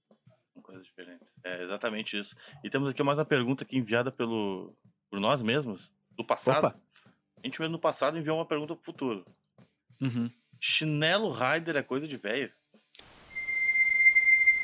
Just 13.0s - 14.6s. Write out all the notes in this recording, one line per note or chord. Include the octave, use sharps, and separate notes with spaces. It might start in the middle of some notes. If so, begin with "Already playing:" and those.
C7